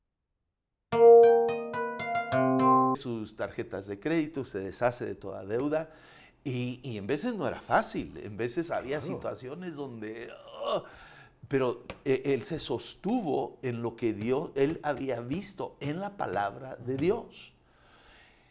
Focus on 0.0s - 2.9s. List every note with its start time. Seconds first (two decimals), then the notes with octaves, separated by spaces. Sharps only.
0.92 A#3
1.23 G5
1.48 D#5
1.73 B4
1.99 F5
2.15 F5
2.32 C3
2.59 C4